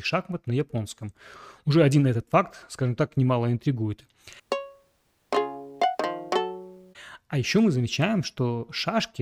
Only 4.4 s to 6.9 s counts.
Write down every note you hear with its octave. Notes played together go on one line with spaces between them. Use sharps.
C#5
C#3 F4 G#4
F5 F#5
D#3 F3
F#3 A4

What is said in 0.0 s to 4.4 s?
шахмат на японском. Уже один этот факт, скажем так, немало интригует.